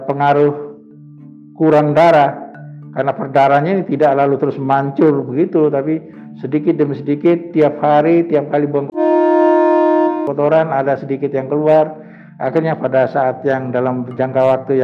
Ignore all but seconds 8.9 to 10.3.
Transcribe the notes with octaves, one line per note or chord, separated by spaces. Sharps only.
D#4 F4